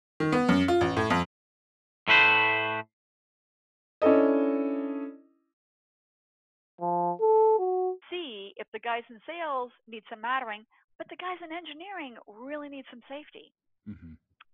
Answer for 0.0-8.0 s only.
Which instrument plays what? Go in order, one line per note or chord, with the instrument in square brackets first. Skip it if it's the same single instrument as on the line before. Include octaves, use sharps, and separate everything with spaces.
[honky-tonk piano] D#3
B3
F#2
F4
A1
A2
F2
[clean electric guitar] A2 A3 B4 C5
[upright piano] C#4 D4 E4 A4 D#5
[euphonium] F3
A4
F#4